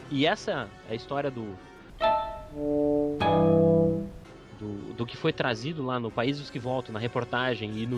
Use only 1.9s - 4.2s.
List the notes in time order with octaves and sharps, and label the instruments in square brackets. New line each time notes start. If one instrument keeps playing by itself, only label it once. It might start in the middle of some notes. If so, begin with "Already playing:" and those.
[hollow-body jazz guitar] D#5 E5 A5
[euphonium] D3
[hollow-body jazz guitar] G2 D#5 G#5 [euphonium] E3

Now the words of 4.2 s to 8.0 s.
do, do que foi trazido lá no País dos que Voltam, na reportagem e no